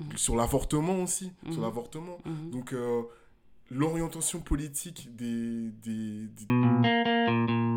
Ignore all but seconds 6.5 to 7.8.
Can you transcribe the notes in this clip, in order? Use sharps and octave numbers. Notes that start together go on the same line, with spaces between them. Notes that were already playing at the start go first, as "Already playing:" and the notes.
Already playing: B2
A#2
A#3
A#3
A#2
A#2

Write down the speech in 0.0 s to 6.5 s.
Sur l'avortement aussi. Sur l'avortement. Donc, euh, l'orientation politique des, des,